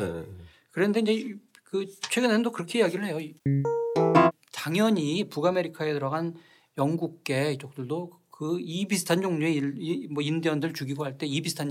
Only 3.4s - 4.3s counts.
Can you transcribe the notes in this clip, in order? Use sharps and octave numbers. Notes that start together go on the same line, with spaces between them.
C#3
A#4
E3 G4 A4 E5
F2 E4 F4 C6 C#6